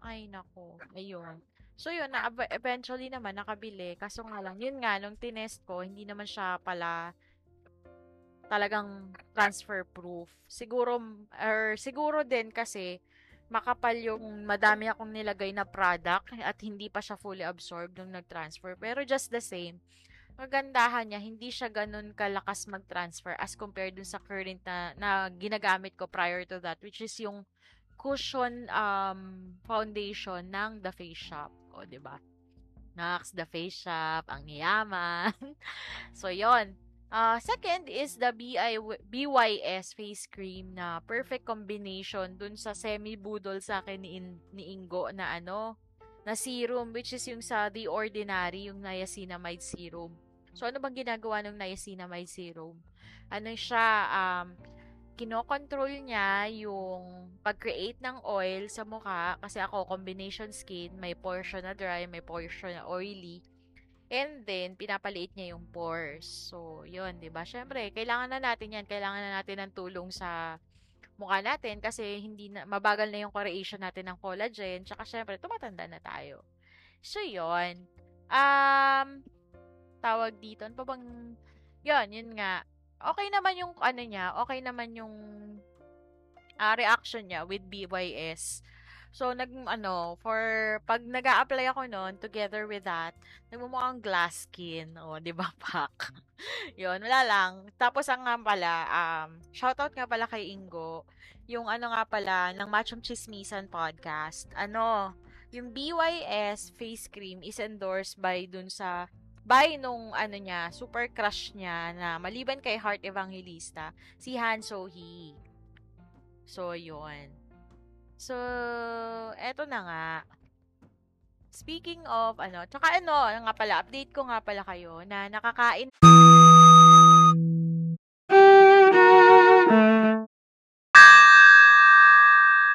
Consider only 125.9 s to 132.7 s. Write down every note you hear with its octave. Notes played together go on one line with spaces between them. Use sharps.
E3 D#6
G4
F#4 A#4
A3
D6 G6 G#6 A#6